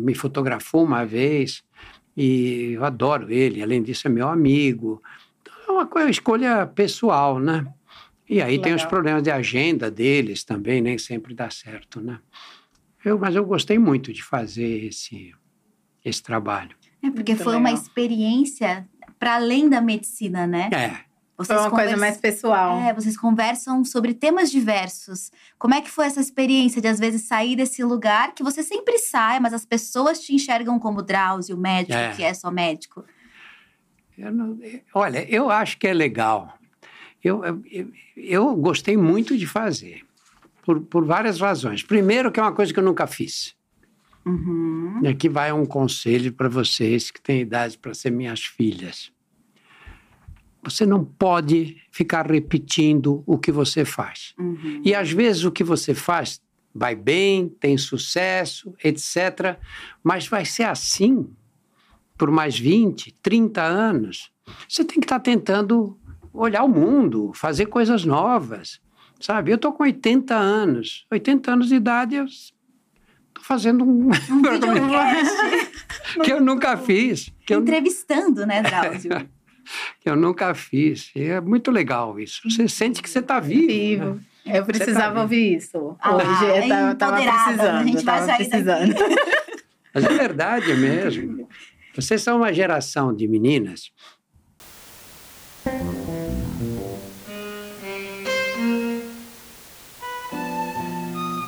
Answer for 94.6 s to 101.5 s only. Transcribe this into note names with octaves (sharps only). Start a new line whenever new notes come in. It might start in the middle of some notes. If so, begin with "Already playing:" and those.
C4
F2
G2
E3
B1
E1
A#2
G2
G#3
G3
C5
A#3
B4
F3 B3 D4 A5
B2 F3
D#6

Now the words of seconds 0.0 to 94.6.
me fotografou uma vez. E eu adoro ele, além disso é meu amigo. Então, é uma coisa, escolha pessoal, né? E aí Legal. tem os problemas de agenda deles também, nem sempre dá certo, né? Eu, mas eu gostei muito de fazer esse, esse trabalho. É, porque muito foi legal. uma experiência para além da medicina, né? É. Vocês foi uma coisa mais pessoal. É, vocês conversam sobre temas diversos. Como é que foi essa experiência de, às vezes, sair desse lugar que você sempre sai, mas as pessoas te enxergam como Drauzio, médico, é. que é só médico? Eu não, olha, eu acho que é legal. Eu, eu, eu gostei muito de fazer, por, por várias razões. Primeiro, que é uma coisa que eu nunca fiz. Uhum. E aqui vai um conselho para vocês que têm idade para ser minhas filhas. Você não pode ficar repetindo o que você faz. Uhum. E às vezes o que você faz vai bem, tem sucesso, etc. Mas vai ser assim por mais 20, 30 anos. Você tem que estar tá tentando olhar o mundo, fazer coisas novas. Sabe? Eu estou com 80 anos. 80 anos de idade, eu estou fazendo um. um que eu nunca fiz. Que Entrevistando, eu... né, Drauzio? que eu nunca fiz. E é muito legal isso. Você sente que você está vivo. Vivo. Né? Eu tá precisava tá ouvir isso. Ah, Hoje eu tava, tava precisando. A gente vai precisando. Mas é verdade mesmo. Vocês são uma geração de meninas.